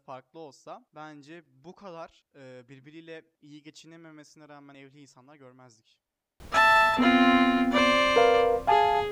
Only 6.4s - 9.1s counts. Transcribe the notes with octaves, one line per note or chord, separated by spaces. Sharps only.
E5 A5
B3 C4 F4
C5 D5
A#4 B4 F5
G#4 F5 G#5 A5